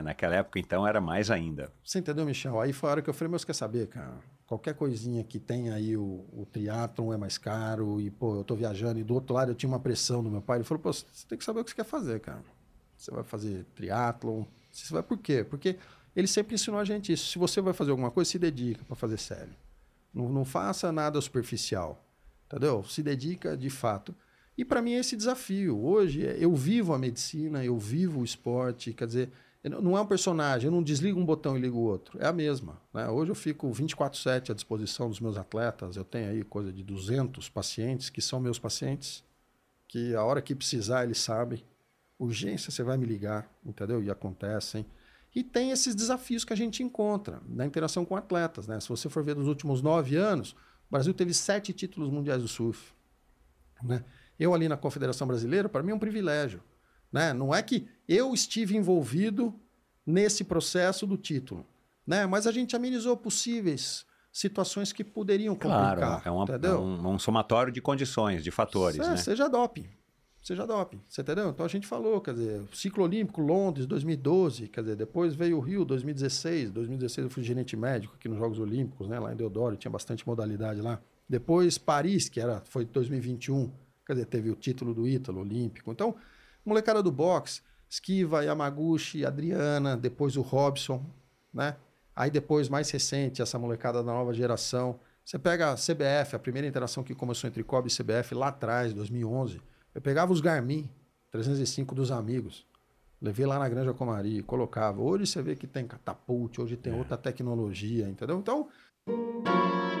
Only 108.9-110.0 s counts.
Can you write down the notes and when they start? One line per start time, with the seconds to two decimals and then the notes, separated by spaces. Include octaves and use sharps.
109.07 G#3 A#3 A#4
109.46 F3 F#3 A#3 C#4 E4 A#4 C#5 B5